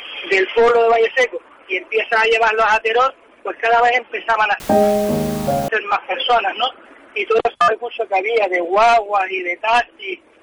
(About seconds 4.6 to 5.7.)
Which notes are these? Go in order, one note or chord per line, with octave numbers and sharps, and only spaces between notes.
G#3 D#5 G5
D#2
C#3 C#5 F5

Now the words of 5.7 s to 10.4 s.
ser más personas, ¿no? Y todos esos recursos que había de guaguas y de taxis